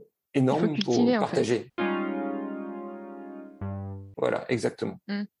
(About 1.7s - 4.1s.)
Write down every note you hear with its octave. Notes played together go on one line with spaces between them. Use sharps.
G3 G#3 C#4 D#4 F4
G2